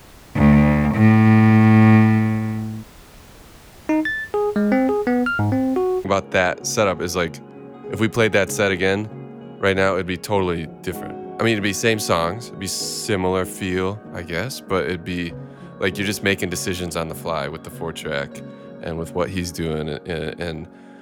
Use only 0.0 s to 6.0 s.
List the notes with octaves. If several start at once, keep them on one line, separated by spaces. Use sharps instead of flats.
D2
A2
D#4
A6
G#4
G#3
C4
G#4
B3
F6
G#2
C4
F#4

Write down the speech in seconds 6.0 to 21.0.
about that setup is like, if we played that set again, right now it'd be totally different. I mean, it'd be same songs, it'd be similar feel, I guess, but it'd be like you're just making decisions on the fly with the four track and with what he's doing and, and